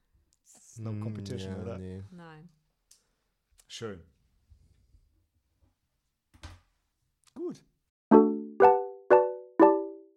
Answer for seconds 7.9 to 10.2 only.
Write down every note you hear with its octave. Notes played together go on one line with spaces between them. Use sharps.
A3 D4 F#4 A4
G4 B4 F#5 A5
F#4 B4 D5 A5
E4 G4 D5 A5